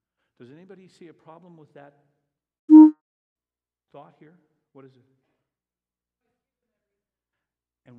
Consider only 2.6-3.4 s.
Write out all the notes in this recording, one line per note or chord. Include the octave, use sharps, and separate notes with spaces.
D#4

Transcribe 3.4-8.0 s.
thought here? What is it? And